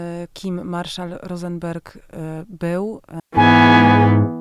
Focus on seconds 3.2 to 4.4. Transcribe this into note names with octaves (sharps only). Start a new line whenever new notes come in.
G#2 E3 B3 G#5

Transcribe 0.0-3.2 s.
kim marszał Rosenberg y, był,